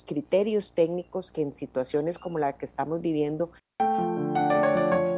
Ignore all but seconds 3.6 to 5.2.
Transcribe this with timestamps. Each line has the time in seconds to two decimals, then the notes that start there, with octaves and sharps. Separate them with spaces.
3.80 A3 G5
3.98 F3
4.17 D3
4.35 D4 F#5
4.50 A3 D5
4.63 C#5
4.74 F3 D5
4.92 F3 C#5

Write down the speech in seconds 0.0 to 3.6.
criterios técnicos que en situaciones como la que estamos viviendo